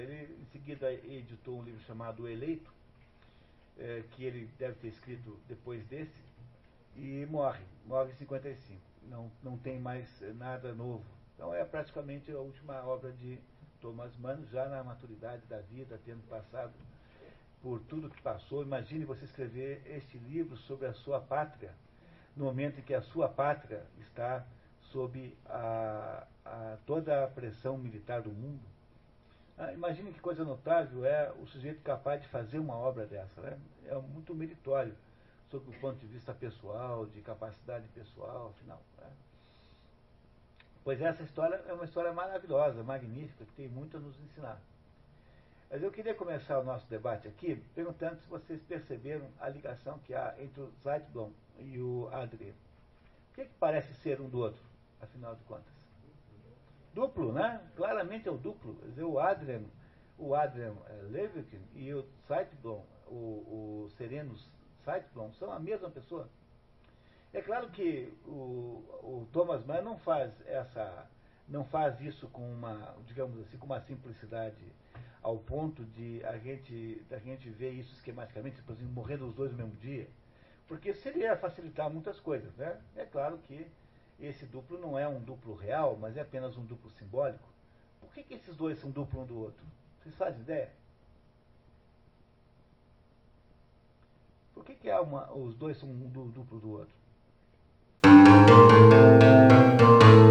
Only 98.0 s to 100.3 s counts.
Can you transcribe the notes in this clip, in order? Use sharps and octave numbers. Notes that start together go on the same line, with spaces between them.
G2
G#2
A#2
A2
C3
C3
B2
A#2
A2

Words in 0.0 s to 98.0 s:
Ele, em seguida, editou um livro chamado O Eleito, é, que ele deve ter escrito depois desse, e morre. Morre em 55. Não, não tem mais nada novo. Então é praticamente a última obra de Thomas Mann, já na maturidade da vida, tendo passado por tudo que passou. Imagine você escrever este livro sobre a sua pátria, no momento em que a sua pátria está sob a, a toda a pressão militar do mundo. Ah, imagine que coisa notável é o sujeito capaz de fazer uma obra dessa. Né? É muito meritório, sob o ponto de vista pessoal, de capacidade pessoal, afinal. Né? Pois essa história é uma história maravilhosa, magnífica, que tem muito a nos ensinar. Mas eu queria começar o nosso debate aqui perguntando se vocês perceberam a ligação que há entre o Zeitblom e o Adrien. O que, é que parece ser um do outro, afinal de contas? Duplo, né? Claramente é o duplo. O Adrian, o Adrian eh, Levitin e o Zeitblom, o, o Serenus Zeitblom, são a mesma pessoa. É claro que o, o Thomas Mann não faz essa não faz isso com uma, digamos assim, com uma simplicidade ao ponto de a gente, a gente ver isso esquematicamente, por exemplo, morrendo os dois no mesmo dia, porque seria facilitar muitas coisas, né? É claro que esse duplo não é um duplo real, mas é apenas um duplo simbólico. Por que, que esses dois são duplo um do outro? Vocês fazem ideia? Por que, que uma, os dois são um duplo do outro?